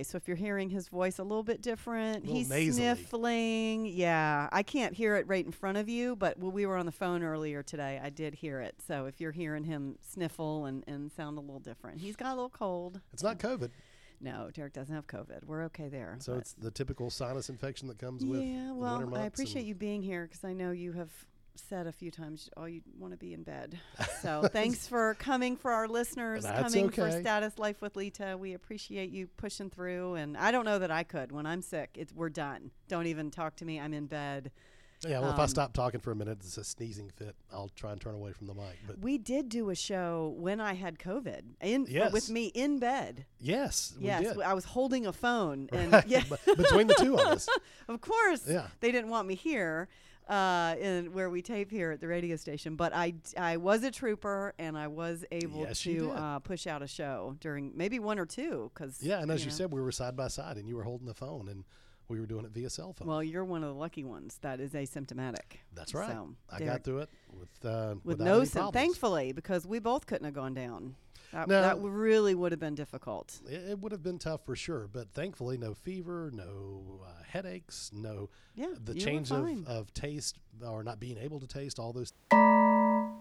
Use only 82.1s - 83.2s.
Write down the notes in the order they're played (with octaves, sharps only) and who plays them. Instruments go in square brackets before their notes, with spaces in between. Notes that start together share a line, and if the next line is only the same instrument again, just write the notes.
[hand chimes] A3 D5 A#5 B5 B6